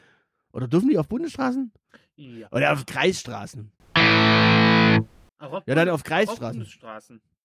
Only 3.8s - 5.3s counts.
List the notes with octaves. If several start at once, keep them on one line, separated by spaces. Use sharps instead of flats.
A2 E3